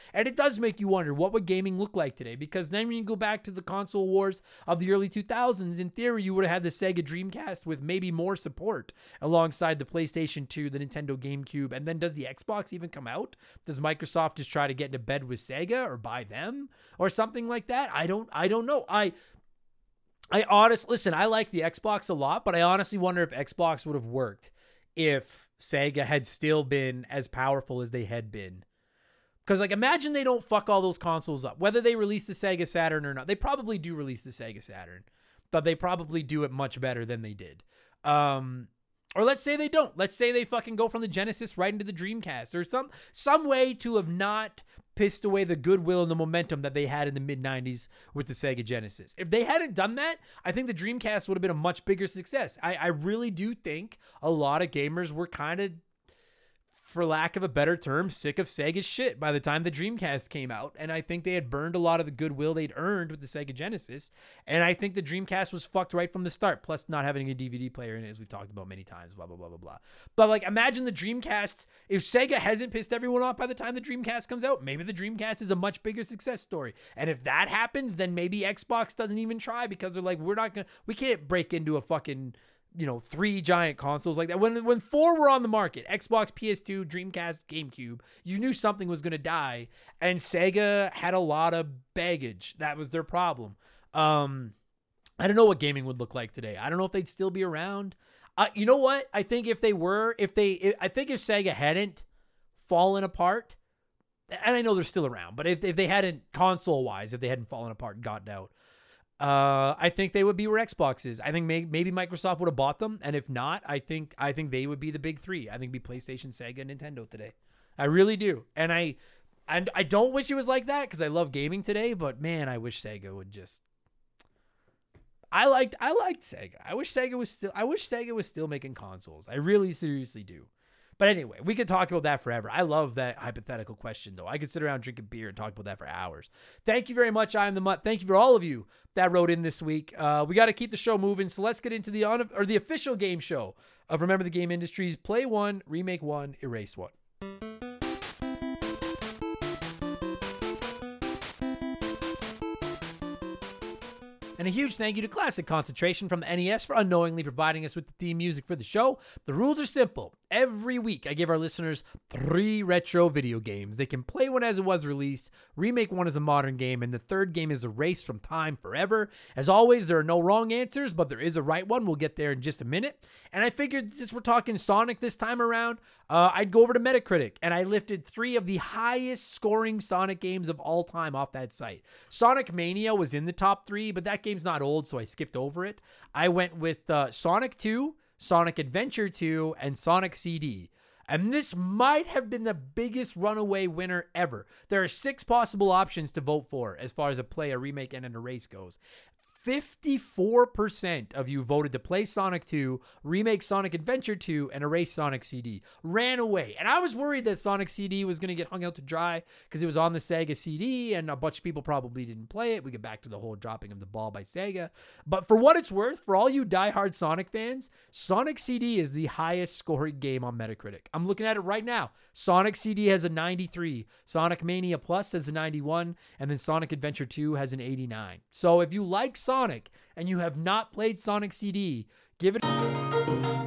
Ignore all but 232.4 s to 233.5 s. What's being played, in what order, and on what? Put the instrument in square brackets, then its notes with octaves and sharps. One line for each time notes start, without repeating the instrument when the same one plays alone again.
[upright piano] A#2 C#3 [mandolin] D#4
[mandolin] A#4 F5
D#4
A#4 F5
[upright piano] C3 D#3 [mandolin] D#4
[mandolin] A#4 F5